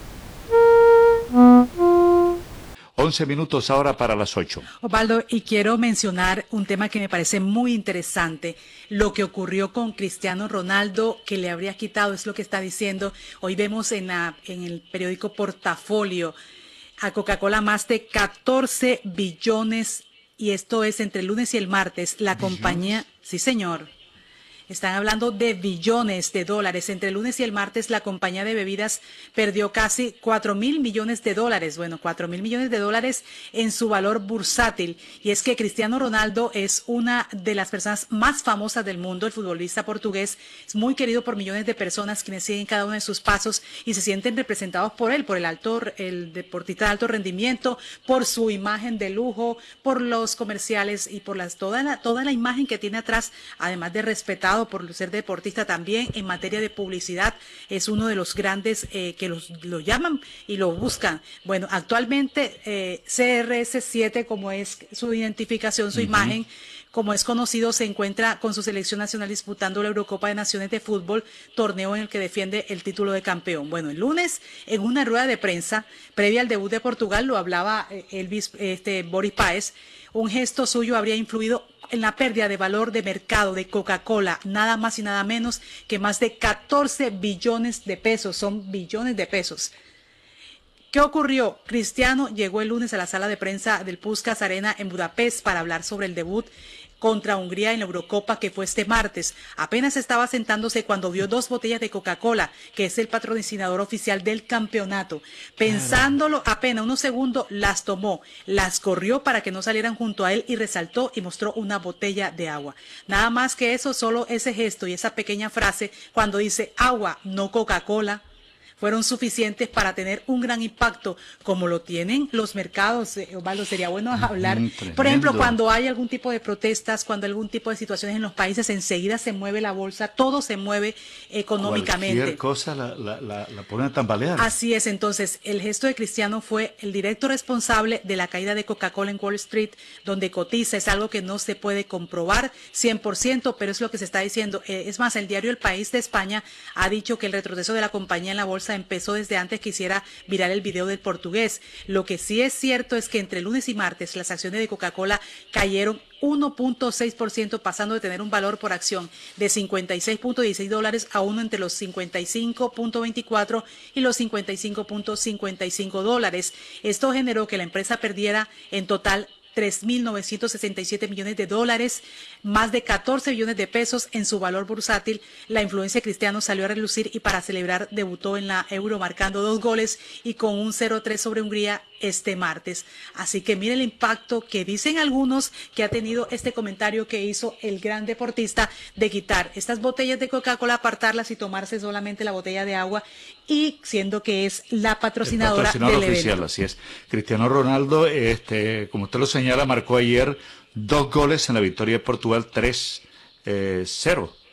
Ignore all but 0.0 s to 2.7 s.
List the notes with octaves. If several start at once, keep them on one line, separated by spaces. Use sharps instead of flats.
A#4
B3
F4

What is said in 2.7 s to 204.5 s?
Once minutos ahora para las ocho. Osvaldo, y quiero mencionar un tema que me parece muy interesante, lo que ocurrió con Cristiano Ronaldo, que le habría quitado, es lo que está diciendo. Hoy vemos en, la, en el periódico Portafolio a Coca-Cola más de 14 billones, y esto es entre el lunes y el martes, la compañía, sí señor, están hablando de billones de dólares. Entre el lunes y el martes la compañía de bebidas perdió casi 4 mil millones de dólares. Bueno, 4 mil millones de dólares en su valor bursátil. Y es que Cristiano Ronaldo es una de las personas más famosas del mundo. El futbolista portugués es muy querido por millones de personas quienes siguen cada uno de sus pasos y se sienten representados por él, por el alto, el deportista de alto rendimiento, por su imagen de lujo, por los comerciales y por las, toda la, toda la imagen que tiene atrás, además de respetado por ser deportista también en materia de publicidad, es uno de los grandes eh, que los, lo llaman y lo buscan. Bueno, actualmente eh, CRS7, como es su identificación, su imagen, como es conocido, se encuentra con su selección nacional disputando la Eurocopa de Naciones de Fútbol, torneo en el que defiende el título de campeón. Bueno, el lunes, en una rueda de prensa previa al debut de Portugal, lo hablaba eh, Elvis, este, Boris Páez, un gesto suyo habría influido en la pérdida de valor de mercado de Coca-Cola, nada más y nada menos que más de 14 billones de pesos, son billones de pesos. ¿Qué ocurrió? Cristiano llegó el lunes a la sala de prensa del Puskas Arena en Budapest para hablar sobre el debut contra Hungría en la Eurocopa que fue este martes. Apenas estaba sentándose cuando vio dos botellas de Coca-Cola, que es el patrocinador oficial del campeonato. Pensándolo apenas unos segundos, las tomó, las corrió para que no salieran junto a él y resaltó y mostró una botella de agua. Nada más que eso, solo ese gesto y esa pequeña frase cuando dice agua, no Coca-Cola fueron suficientes para tener un gran impacto, como lo tienen los mercados. Eh, Osvaldo, sería bueno hablar. Por ejemplo, cuando hay algún tipo de protestas, cuando hay algún tipo de situaciones en los países, enseguida se mueve la bolsa, todo se mueve económicamente. Cualquier cosa la, la, la, la ponen a tambalear. Así es, entonces, el gesto de Cristiano fue el directo responsable de la caída de Coca-Cola en Wall Street, donde cotiza, es algo que no se puede comprobar 100%, pero es lo que se está diciendo. Eh, es más, el diario El País de España ha dicho que el retroceso de la compañía en la bolsa empezó desde antes que hiciera virar el video del portugués. Lo que sí es cierto es que entre lunes y martes las acciones de Coca-Cola cayeron 1.6%, pasando de tener un valor por acción de 56.16 dólares a uno entre los 55.24 y los 55.55 dólares. Esto generó que la empresa perdiera en total 3.967 millones de dólares, más de 14 billones de pesos en su valor bursátil. La influencia cristiano salió a relucir y para celebrar debutó en la Euro marcando dos goles y con un 0-3 sobre Hungría este martes. Así que mire el impacto que dicen algunos que ha tenido este comentario que hizo el gran deportista de quitar estas botellas de Coca-Cola, apartarlas y tomarse solamente la botella de agua y siendo que es la patrocinadora del oficial, evento. así es. Cristiano Ronaldo, este, como usted lo señala, marcó ayer dos goles en la victoria de Portugal 3-0.